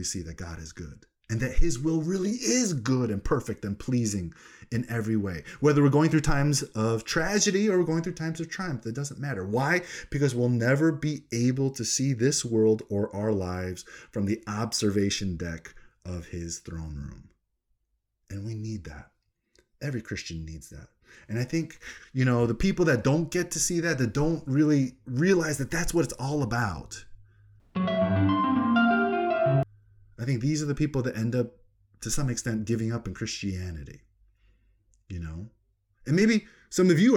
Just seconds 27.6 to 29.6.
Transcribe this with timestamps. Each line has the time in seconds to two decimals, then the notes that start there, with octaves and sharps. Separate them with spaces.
27.76 F#3
27.87 E5
28.01 G2
28.16 D4
28.29 C6
28.44 C4
28.56 A#3
28.76 F5
28.91 G4
29.12 F4
29.30 E5
29.46 C#3